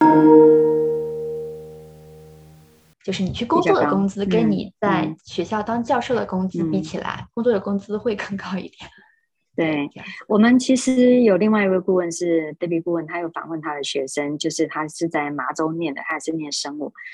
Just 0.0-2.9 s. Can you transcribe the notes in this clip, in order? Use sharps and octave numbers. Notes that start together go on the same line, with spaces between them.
D#2 D#4 A#4